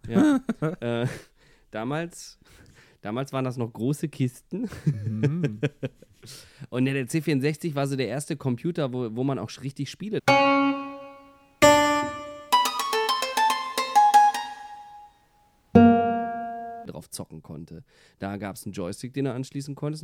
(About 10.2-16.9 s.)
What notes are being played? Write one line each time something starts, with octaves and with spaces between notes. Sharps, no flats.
C#4
D4
B5
D#6
C#6
A4
C6
C5
A5
C6
C5
G#5
G#5
A#5
A#3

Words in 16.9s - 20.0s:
drauf zocken konnte. Da gab es einen Joystick, den du anschließen konntest.